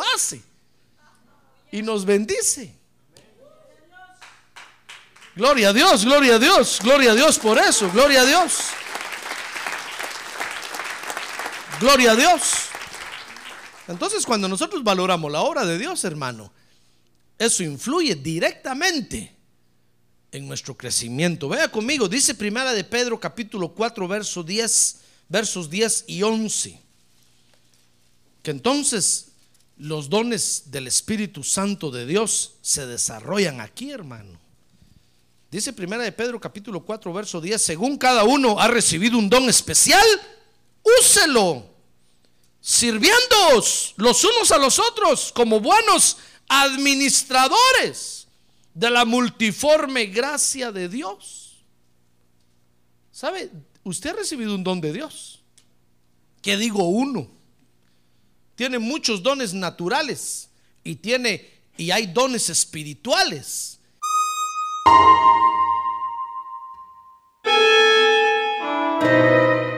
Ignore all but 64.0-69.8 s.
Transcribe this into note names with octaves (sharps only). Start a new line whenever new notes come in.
D#6
A#5 C6
A4 G#5
D4 E4
B2 D#4 B4 C5 D#5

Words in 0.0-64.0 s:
hace y nos bendice. Gloria a Dios, gloria a Dios, gloria a Dios por eso, gloria a Dios. Gloria a Dios. Entonces cuando nosotros valoramos la obra de Dios, hermano, eso influye directamente en nuestro crecimiento. Vea conmigo, dice Primera de Pedro capítulo 4 verso 10, versos 10 y 11. Que entonces los dones del Espíritu Santo de Dios se desarrollan aquí, hermano. Dice primera de Pedro capítulo 4 verso 10, según cada uno ha recibido un don especial, úselo, sirviéndoos los unos a los otros como buenos administradores de la multiforme gracia de Dios. ¿Sabe? Usted ha recibido un don de Dios. ¿Qué digo uno? Tiene muchos dones naturales y tiene y hay dones espirituales